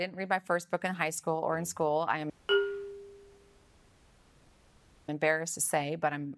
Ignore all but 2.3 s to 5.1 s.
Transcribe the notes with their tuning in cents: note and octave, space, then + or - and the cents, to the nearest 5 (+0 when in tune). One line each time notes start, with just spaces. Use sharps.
G4 +35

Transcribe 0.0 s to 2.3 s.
didn't read my first book in high school or in school. I am